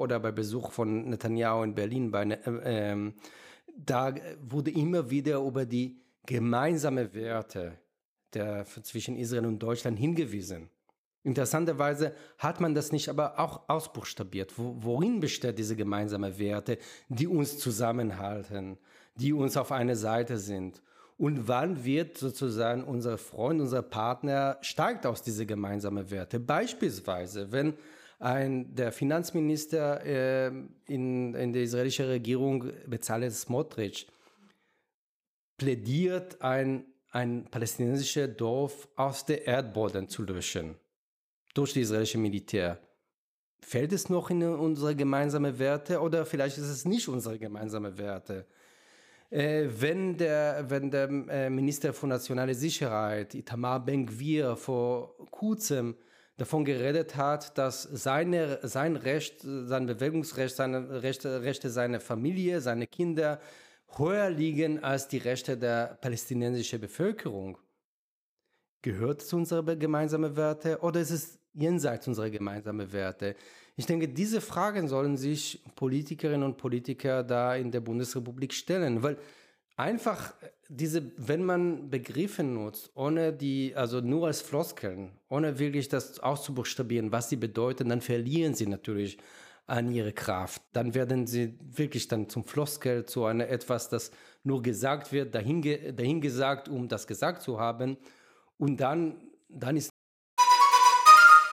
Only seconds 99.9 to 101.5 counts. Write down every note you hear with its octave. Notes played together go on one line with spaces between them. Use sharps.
B5
B5
C#6
B5
B5
D#6
F6
D#6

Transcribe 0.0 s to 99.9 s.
oder bei Besuch von Netanyahu in Berlin bei, äh, äh, da wurde immer wieder über die gemeinsame Werte der, zwischen Israel und Deutschland hingewiesen. Interessanterweise hat man das nicht aber auch ausbuchstabiert. Wo, worin besteht diese gemeinsame Werte, die uns zusammenhalten, die uns auf eine Seite sind? Und wann wird sozusagen unser Freund, unser Partner steigt aus diese gemeinsame Werte? Beispielsweise, wenn ein, der Finanzminister äh, in, in der israelischen Regierung, Bezalel Smotrich, plädiert, ein, ein palästinensisches Dorf aus der Erdboden zu löschen durch das israelische Militär. Fällt es noch in unsere gemeinsame Werte oder vielleicht ist es nicht unsere gemeinsame Werte? Äh, wenn der, wenn der äh, Minister für nationale Sicherheit, Itamar Ben-Gvir, vor kurzem davon geredet hat, dass seine, sein Recht, sein Bewegungsrecht, seine Rechte, Rechte seiner Familie, seine Kinder höher liegen als die Rechte der palästinensischen Bevölkerung. Gehört zu unseren gemeinsamen Werte oder ist es jenseits unserer gemeinsamen Werte? Ich denke, diese Fragen sollen sich Politikerinnen und Politiker da in der Bundesrepublik stellen, weil einfach diese, wenn man Begriffe nutzt, ohne die, also nur als Floskeln, ohne wirklich das auszubuchstabieren, was sie bedeuten, dann verlieren sie natürlich an ihre Kraft. Dann werden sie wirklich dann zum Floskel, zu einer etwas, das nur gesagt wird, dahin, dahin gesagt, um das gesagt zu haben. Und dann, dann ist